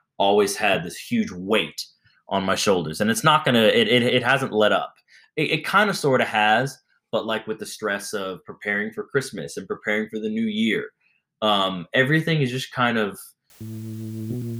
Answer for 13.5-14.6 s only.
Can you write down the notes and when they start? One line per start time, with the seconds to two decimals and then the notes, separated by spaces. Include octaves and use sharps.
13.61 A2
14.30 B2
14.42 A#2